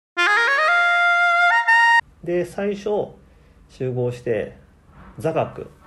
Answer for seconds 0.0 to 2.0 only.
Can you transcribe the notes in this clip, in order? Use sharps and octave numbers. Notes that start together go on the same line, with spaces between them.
F4
G#4
A#4
C#5
D#5
F5
A#5
A#5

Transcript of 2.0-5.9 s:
で最初集合して座学。